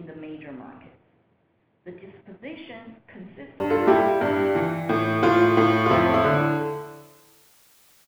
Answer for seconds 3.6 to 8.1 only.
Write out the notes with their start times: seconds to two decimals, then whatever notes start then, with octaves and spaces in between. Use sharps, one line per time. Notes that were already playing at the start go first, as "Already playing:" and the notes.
Already playing: G2
3.70 F4 A4
3.87 G3 E4 G4
4.21 G2
4.55 E3
4.89 A2
5.23 A2 F4
5.57 A2
5.86 F4
5.90 F2 E4
6.14 E4
6.24 D3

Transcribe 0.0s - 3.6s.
in the major markets. The disposition consists